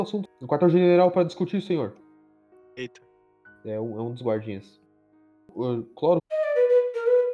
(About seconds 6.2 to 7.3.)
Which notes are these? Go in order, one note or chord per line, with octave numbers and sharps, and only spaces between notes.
D#5
D5
B4
B4
A#4
B4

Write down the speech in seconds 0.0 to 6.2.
assuntos no quartel-general para discutir, senhor. Eita. É um, é um dos guardinhas. Uh, Cloro